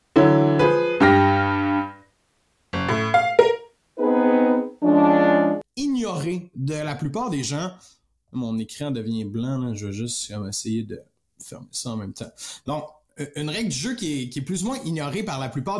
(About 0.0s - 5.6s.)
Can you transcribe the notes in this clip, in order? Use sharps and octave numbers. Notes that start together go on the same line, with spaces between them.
D3 E3 F#3 E4
F3 G#4 B4
G2 G4 F6 A#6
F#1
A2
F5
A#4
B3 C4 D#4 G#4 B4
F3 G#3 C#4 D4